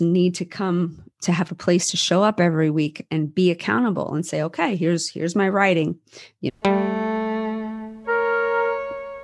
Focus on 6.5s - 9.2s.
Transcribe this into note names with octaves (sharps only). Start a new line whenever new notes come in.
G3 A3
A#4 C#5